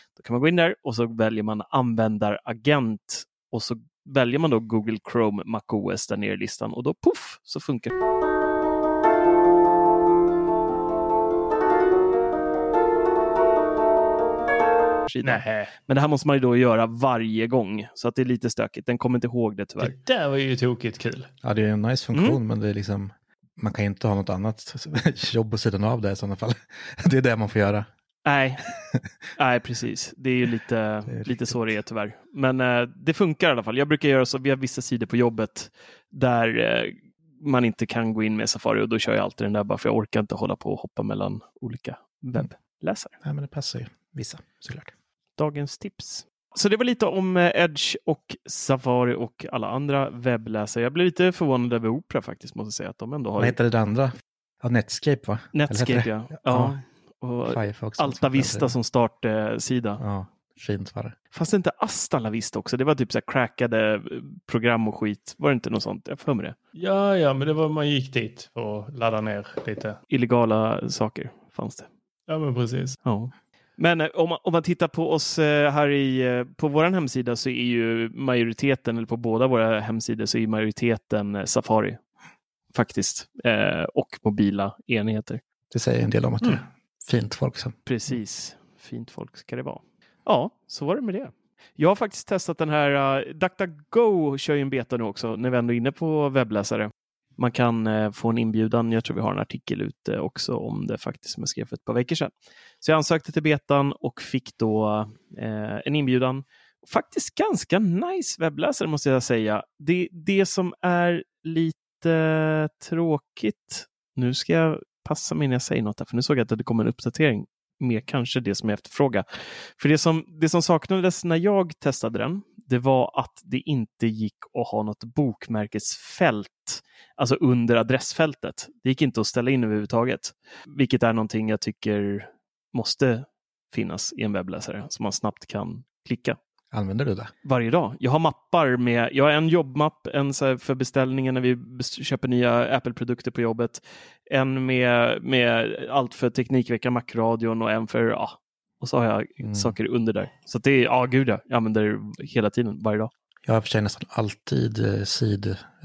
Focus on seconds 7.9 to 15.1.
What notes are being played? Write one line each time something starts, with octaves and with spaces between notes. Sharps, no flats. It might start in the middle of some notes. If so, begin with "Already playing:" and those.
Already playing: F#4
A3
D#4
D#4
D#4
D#4
A3 F4 A4
F3
F3
F3
A3
F3
F4
A3
C4
A3
A3
F4
D#4 A4
F#4
A#3 F4
F#4
F#3
A#3
D#4
F#3
D#4 F4 A4
A3
F#4
A3
A3 F#4 A#4
D#4
A3
D#4
A#3
A#3
C#5
A#3 A4 C5
D#4